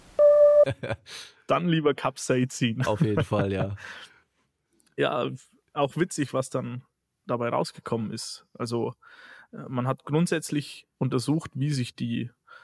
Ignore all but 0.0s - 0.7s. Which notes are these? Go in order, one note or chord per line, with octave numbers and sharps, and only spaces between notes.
D5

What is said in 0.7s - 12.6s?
dann lieber Capsaicin. Auf jeden Fall, ja. Ja, auch witzig, was dann dabei rausgekommen ist. Also äh, man hat grundsätzlich untersucht, wie sich die,